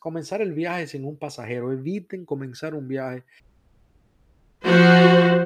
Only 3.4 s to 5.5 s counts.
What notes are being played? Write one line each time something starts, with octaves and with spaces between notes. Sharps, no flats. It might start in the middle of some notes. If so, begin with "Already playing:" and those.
F3 F#4 C5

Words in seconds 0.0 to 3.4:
Comenzar el viaje sin un pasajero. Eviten comenzar un viaje